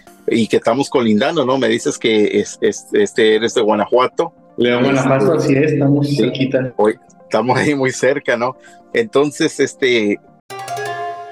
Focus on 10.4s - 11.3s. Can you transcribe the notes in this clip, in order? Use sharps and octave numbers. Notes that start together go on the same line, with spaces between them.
G4
C#5
F5
G#4
F4